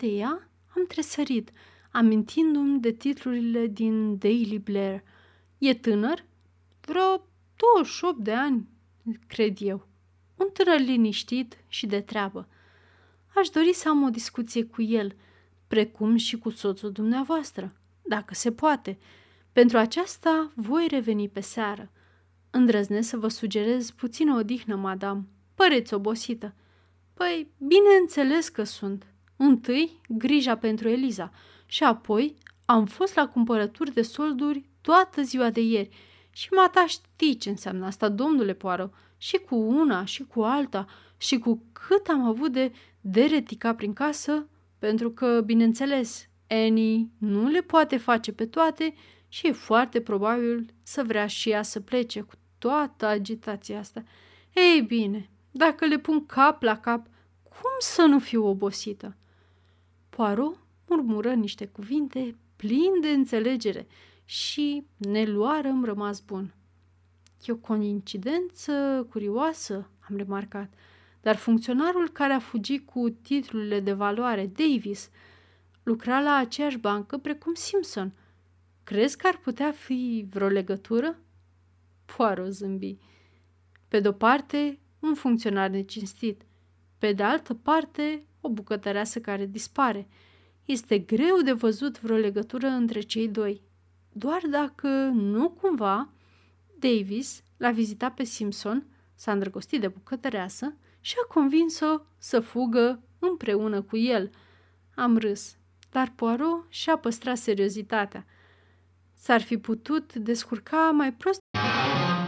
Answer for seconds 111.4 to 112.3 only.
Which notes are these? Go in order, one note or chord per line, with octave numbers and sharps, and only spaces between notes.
G#2
A#2
C3
C#3
F3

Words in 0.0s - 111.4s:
de ea, am tresărit, amintindu-mi de titlurile din Daily Blair. E tânăr? Vreo 28 de ani, cred eu. Un tânăr liniștit și de treabă. Aș dori să am o discuție cu el– precum și cu soțul dumneavoastră, dacă se poate. Pentru aceasta voi reveni pe seară. Îndrăznesc să vă sugerez puțină odihnă, madame. Păreți obosită. Păi, bineînțeles că sunt. Întâi, grija pentru Eliza și apoi am fost la cumpărături de solduri toată ziua de ieri și mataș știi ce înseamnă asta, domnule Poară, și cu una și cu alta și cu cât am avut de deretica prin casă, pentru că, bineînțeles, Annie nu le poate face pe toate și e foarte probabil să vrea și ea să plece cu toată agitația asta. Ei bine, dacă le pun cap la cap, cum să nu fiu obosită? Poirot murmură niște cuvinte plini de înțelegere și ne luarăm rămas bun. E o coincidență curioasă, am remarcat– dar funcționarul care a fugit cu titlurile de valoare, Davis, lucra la aceeași bancă precum Simpson. Crezi că ar putea fi vreo legătură? Poirot zâmbi. Pe de-o parte, un funcționar necinstit. Pe de altă parte, o bucătăreasă care dispare. Este greu de văzut vreo legătură între cei doi. Doar dacă nu cumva Davis l-a vizitat pe Simpson, s-a îndrăgostit de bucătăreasă și a convins-o să fugă împreună cu el. Am râs, dar Poirot și-a păstrat seriozitatea. S-ar fi putut descurca mai prost